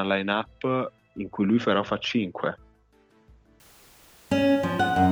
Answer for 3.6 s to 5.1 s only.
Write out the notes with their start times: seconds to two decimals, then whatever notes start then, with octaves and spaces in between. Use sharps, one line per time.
4.31 C#4
4.63 F3
4.79 F#5
4.96 F#2